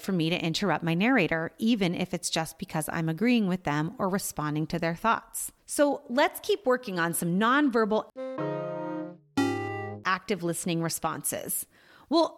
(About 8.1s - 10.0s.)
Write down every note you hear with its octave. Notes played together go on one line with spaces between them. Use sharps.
C4
D3 F3 D#4 G#4
G#2 C#4 F4 G4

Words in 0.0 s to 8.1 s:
for me to interrupt my narrator, even if it's just because I'm agreeing with them or responding to their thoughts. So let's keep working on some nonverbal